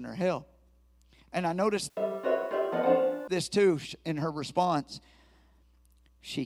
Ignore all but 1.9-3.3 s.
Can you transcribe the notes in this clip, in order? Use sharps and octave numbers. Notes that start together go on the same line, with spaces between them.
G3 E5
F4 F#4 B4 C#5 E5
F4 G4 D5 E5
F3 B3 D5 D#5
C#4 D4 F4 C5 F#5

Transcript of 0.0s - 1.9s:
and her help. And I noticed